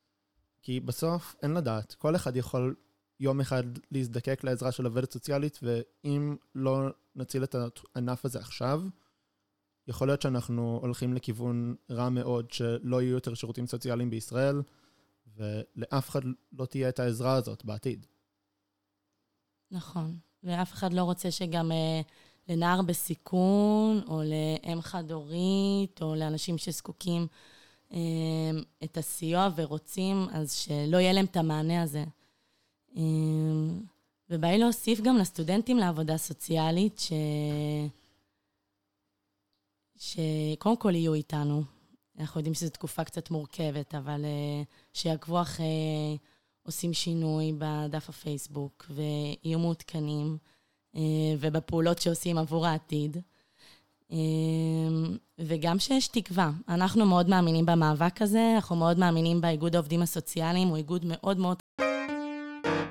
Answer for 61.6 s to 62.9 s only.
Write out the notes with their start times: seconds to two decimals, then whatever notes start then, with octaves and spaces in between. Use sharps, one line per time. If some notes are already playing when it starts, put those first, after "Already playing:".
61.79 C#4 C5 D#5 D7
62.08 D4
62.64 G1 E3 D4 A#4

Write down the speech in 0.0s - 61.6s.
כי בסוף אין לדעת, כל אחד יכול יום אחד להזדקק לעזרה של עובדת סוציאלית, ואם לא נציל את הענף הזה עכשיו, יכול להיות שאנחנו הולכים לכיוון רע מאוד, שלא יהיו יותר שירותים סוציאליים בישראל, ולאף אחד לא תהיה את העזרה הזאת בעתיד. נכון, ואף אחד לא רוצה שגם אה, לנער בסיכון, או לאם חד-הורית, או לאנשים שזקוקים אה, את הסיוע ורוצים, אז שלא יהיה להם את המענה הזה. אה, ובא לי להוסיף גם לסטודנטים לעבודה סוציאלית, ש... שקודם כל יהיו איתנו. אנחנו יודעים שזו תקופה קצת מורכבת, אבל uh, שיעקבו אחרי עושים שינוי בדף הפייסבוק ויהיו מעודכנים. אה, ובפעולות שעושים עבור העתיד. אה, וגם שיש תקווה. אנחנו מאוד מאמינים במאבק הזה, אנחנו מאוד מאמינים באיגוד העובדים הסוציאליים, הוא איגוד מאוד מאוד